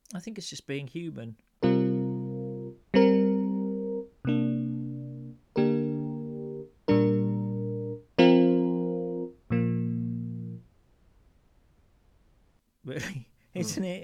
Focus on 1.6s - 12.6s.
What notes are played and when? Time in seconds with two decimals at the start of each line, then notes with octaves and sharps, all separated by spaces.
1.63 C3 G3 C4 F4 A#4
2.94 G3 C4 A#4
4.25 C3 A#3 D4
5.56 D3 A#3 D4 G4 A#4
6.88 A#2 G3 D4 A#4
8.19 F3 C4 F4 A#4
9.50 A#2 F3 A#3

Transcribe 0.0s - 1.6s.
I think it's just being human,